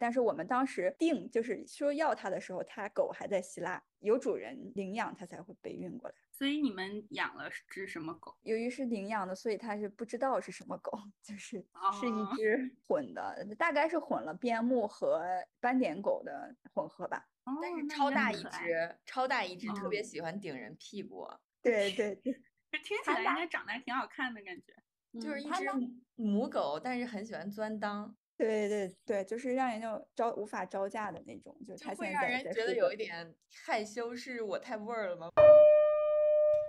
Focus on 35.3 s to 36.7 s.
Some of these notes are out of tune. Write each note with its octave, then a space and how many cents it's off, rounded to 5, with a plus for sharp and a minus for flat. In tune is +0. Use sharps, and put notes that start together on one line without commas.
D5 +45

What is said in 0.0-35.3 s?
但是我们当时定就是说要它的时候，它狗还在希腊，有主人领养它才会被运过来。所以你们养了只什么狗？由于是领养的，所以它是不知道是什么狗， 就是是一只混的，大概是混了边牧和斑点狗的混合吧。但是超大一只，超大一只，特别喜欢顶人屁股。对 对对，听起来应该长得还挺好看的感觉。就是一只母狗，但是很喜欢钻裆。对对对，就是让人就招无法招架的那种，就它会让人觉得有一点害羞。是我太味儿了吗？